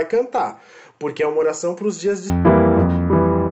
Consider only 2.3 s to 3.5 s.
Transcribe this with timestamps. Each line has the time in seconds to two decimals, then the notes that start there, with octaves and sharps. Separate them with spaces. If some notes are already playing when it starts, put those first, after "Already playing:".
Already playing: F2
2.45 E3 G3 A#3 E4
2.77 F2
3.10 E3 G3